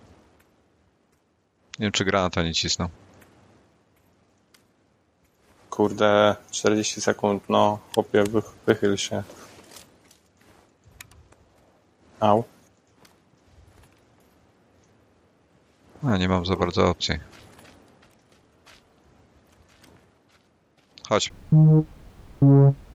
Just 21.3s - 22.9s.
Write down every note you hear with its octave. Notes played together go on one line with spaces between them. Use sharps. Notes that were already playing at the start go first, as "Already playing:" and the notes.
D#3
C#3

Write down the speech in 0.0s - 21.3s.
Nie wiem, czy granata nie cisnął. Kurde, 40 sekund, no, chłopie, wy, wychyl się. Au. A, nie mam za bardzo opcji. Chodź